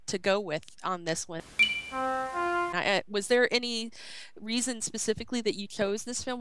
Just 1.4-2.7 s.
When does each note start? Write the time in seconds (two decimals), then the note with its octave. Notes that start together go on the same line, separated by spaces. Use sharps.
1.59 D7 F#7
1.92 C4
2.34 F4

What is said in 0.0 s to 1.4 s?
to go with on this one.